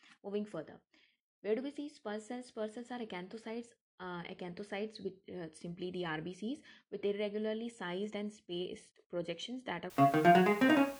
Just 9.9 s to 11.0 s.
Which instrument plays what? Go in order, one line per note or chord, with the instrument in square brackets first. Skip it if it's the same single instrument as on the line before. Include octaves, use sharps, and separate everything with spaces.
[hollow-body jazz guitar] C#3
D#3
F3
F#3
G#3
C4
D#4
C#4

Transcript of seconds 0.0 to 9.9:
moving further. Where do we see Spurs cells? Spurs cells are acanthocytes, uh, acanthocytes with uh, simply the RBCs with irregularly sized and spaced projections that are